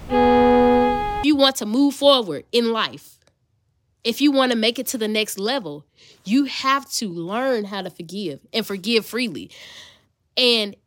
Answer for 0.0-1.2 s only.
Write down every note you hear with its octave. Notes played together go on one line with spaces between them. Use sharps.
B3 G#4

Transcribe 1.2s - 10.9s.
you want to move forward in life, if you want to make it to the next level, you have to learn how to forgive and forgive freely. And